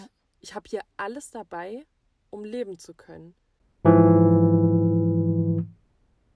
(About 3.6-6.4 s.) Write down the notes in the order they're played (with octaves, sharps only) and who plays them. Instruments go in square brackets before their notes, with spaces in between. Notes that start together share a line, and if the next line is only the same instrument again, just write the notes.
[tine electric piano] G#2 E3 F3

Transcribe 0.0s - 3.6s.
Ja. Ich habe hier alles dabei, um leben zu können.